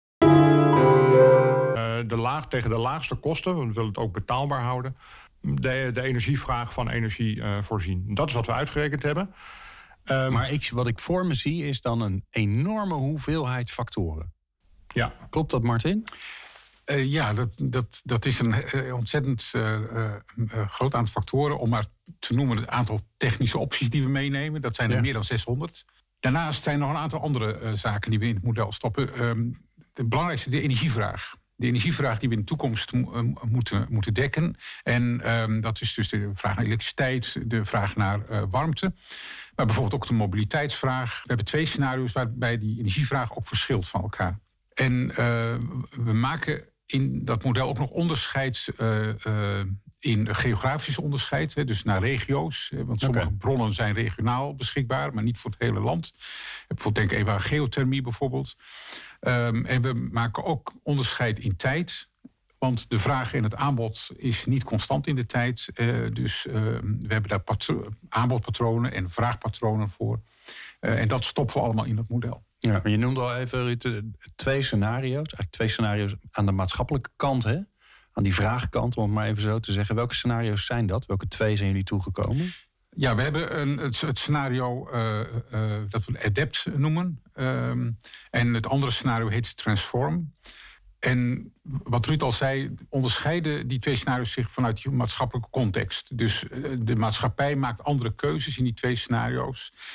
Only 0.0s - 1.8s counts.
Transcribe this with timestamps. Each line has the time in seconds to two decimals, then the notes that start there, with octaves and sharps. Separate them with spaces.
0.22 D3 E4 F4 G#4
0.73 C3 B5
1.11 G4 A#4 C5